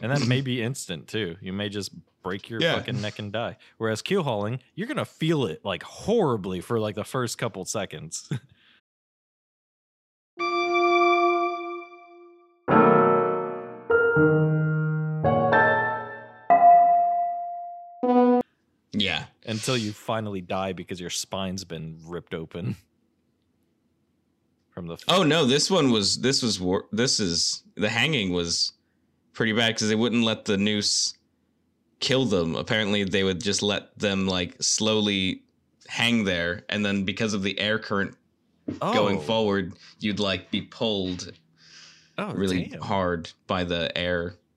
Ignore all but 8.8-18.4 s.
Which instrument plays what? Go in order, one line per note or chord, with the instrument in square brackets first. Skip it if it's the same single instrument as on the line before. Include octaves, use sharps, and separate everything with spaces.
[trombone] F4 [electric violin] D6
[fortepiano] B2 D#3 F#3 A3 A#3
[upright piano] A#4 F6
D#3
A#2 C#5 F#5
D#5 A5 E6 G6 A6
[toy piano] F5
[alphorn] B3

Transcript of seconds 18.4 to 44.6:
yeah. until you finally die because your spine's been ripped open from the. Oh no, this one was this was wor- this is the hanging was pretty bad because they wouldn't let the noose kill them. Apparently, they would just let them like slowly hang there, and then because of the air current Oh, going forward, you'd like be pulled Oh, really damn. hard by the air,